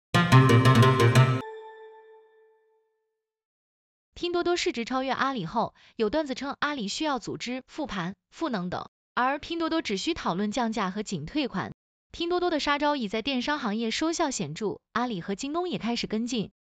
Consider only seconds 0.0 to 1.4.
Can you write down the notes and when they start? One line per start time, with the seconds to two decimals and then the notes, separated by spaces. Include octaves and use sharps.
0.14 F3
0.32 C3
0.49 A#2
0.65 C3
0.75 A#2
0.83 C3
1.00 A#2
1.15 C3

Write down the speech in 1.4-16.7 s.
拼多多市值超越阿里后，有段子称阿里需要组织复盘、赋能等。而拼多多只需讨论降价和仅退款，拼多多的杀招已在电商行业收效显著，阿里和京东也开始跟进。